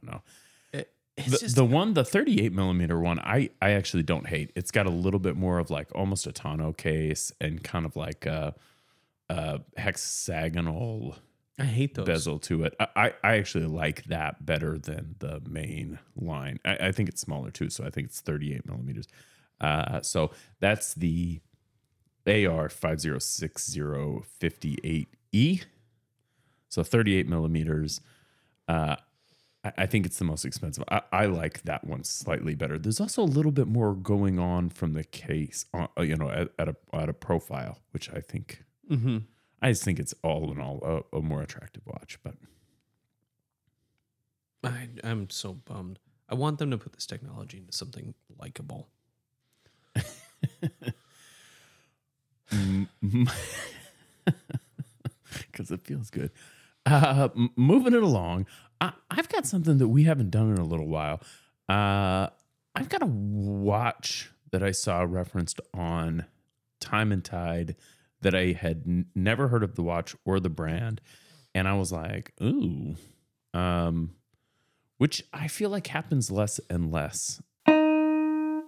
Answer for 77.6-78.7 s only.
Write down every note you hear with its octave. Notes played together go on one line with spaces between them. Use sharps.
D#4